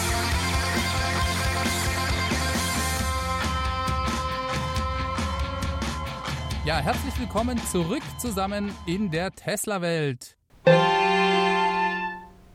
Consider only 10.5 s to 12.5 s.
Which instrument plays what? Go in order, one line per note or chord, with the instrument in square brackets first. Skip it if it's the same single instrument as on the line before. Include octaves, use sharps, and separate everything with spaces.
[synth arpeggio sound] E3 C5 [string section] F#3 F4 [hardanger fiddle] G4 [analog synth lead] A5